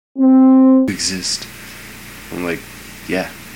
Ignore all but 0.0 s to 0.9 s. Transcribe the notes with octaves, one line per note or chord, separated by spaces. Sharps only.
C4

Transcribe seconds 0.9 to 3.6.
exist." I'm like, "Yeah,